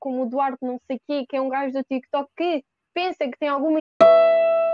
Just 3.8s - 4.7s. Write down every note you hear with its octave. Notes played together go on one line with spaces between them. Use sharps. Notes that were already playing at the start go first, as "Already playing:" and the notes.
E5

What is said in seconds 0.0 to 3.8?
como o Duarte, não sei quê, que é um gajo do TikTok que pensa que tem alguma